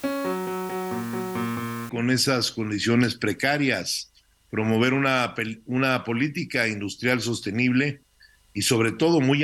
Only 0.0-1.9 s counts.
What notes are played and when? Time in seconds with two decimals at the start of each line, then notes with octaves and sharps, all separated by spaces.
0.04 C#4
0.24 F#3
0.47 F#3
0.69 F#3
0.91 A#2
1.13 F#3
1.35 A#2
1.57 A#2